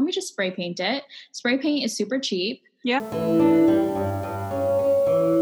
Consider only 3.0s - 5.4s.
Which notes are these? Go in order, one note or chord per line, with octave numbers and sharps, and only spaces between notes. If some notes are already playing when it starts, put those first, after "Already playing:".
Already playing: A3
E3
D4
G3
G2
G2
C#4
C#4
E3